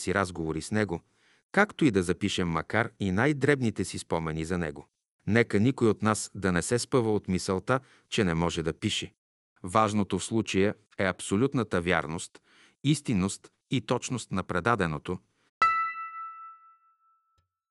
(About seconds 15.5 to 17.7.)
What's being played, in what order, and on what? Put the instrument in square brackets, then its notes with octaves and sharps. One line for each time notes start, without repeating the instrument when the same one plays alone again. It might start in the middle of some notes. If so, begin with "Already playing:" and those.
[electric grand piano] E6 B6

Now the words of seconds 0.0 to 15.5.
си разговори с него, както и да запишем макар и най-дребните си спомени за него. Нека никой от нас да не се спъва от мисълта, че не може да пише. Важното в случая е абсолютната вярност, истинност и точност на предаденото,